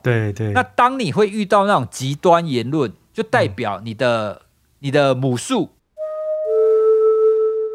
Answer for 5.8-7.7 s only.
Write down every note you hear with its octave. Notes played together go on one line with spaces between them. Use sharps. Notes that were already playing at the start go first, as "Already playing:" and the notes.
D#5
A4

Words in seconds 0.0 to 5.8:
对对。那当你会遇到那种极端言论，就代表你的你的母数。